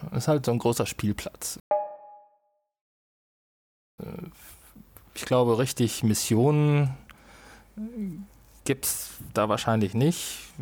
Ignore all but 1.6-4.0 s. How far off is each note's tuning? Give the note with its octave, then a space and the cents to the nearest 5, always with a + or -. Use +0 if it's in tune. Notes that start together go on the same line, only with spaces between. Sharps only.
D5 +45 G#5 +0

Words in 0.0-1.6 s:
Ist halt so ein großer Spielplatz.